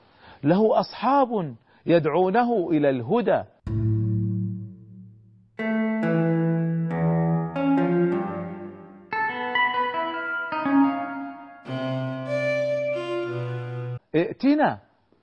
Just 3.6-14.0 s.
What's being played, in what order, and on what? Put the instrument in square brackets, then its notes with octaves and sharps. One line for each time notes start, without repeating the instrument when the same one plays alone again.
[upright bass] A2 F#3
[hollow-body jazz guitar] A3
E3
E2
C#4
F3
G2
[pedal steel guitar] A4
B3
B5
B4
E4
F6
D#4
C#4
F5
[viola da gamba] C3
D5
F4
B2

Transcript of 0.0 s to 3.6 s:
له أصحاب يدعونه إلى الهدى.